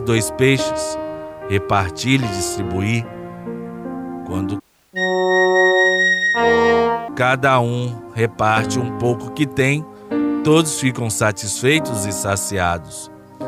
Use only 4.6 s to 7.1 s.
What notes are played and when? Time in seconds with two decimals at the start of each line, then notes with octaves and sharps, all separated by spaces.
4.96 F#3 A#6
6.36 E2 A#3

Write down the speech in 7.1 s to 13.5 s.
cada um reparte um pouco que tem, todos ficam satisfeitos e saciados.